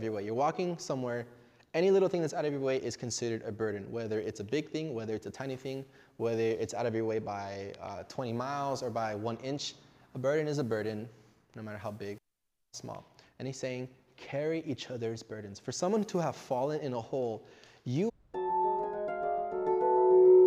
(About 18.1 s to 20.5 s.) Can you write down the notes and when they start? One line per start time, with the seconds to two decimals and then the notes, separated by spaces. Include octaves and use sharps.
18.34 F#3 A5
18.49 F#3
18.64 G#3
18.78 G#3 G#5
18.93 G#3 F#5
19.07 G#3 F5
19.22 G#3 D5
19.37 G#3
19.51 F#3 A4
19.66 F#3 A4
19.81 A3 B4
19.96 A3
20.10 F#3
20.25 F#3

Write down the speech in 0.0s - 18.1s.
your way. You're walking somewhere any little thing that's out of your way is considered a burden, whether it's a big thing, whether it's a tiny thing, whether it's out of your way by uh, 20 miles or by one inch. A burden is a burden, no matter how big, small. And he's saying, carry each other's burdens. For someone to have fallen in a hole, you